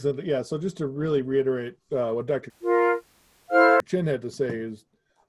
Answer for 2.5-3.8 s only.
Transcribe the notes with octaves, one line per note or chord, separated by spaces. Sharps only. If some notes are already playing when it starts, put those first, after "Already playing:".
F4 A#4
E4 A4 C5 F5 F6